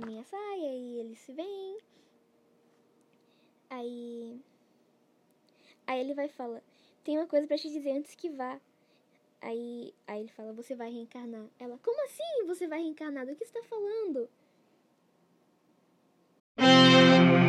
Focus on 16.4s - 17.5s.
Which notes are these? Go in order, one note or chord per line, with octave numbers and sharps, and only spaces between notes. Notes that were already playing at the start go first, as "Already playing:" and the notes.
C3 F3 C4 C5